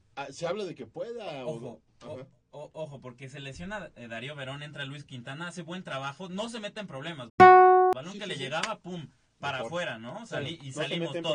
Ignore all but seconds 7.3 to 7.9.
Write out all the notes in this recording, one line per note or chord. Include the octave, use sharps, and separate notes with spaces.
F#4